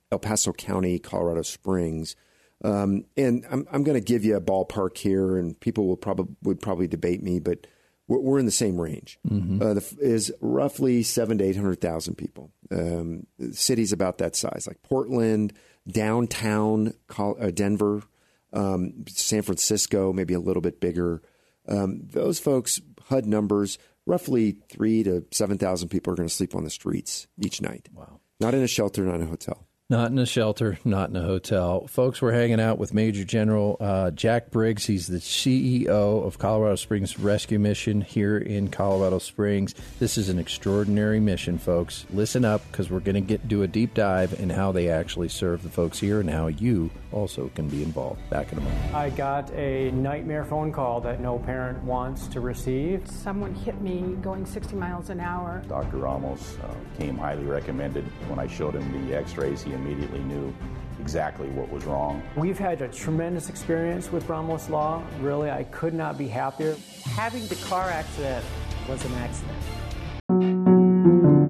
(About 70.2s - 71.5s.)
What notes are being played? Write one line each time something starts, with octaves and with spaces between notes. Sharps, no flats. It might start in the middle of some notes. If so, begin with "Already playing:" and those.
F#3
F#3
F3
D3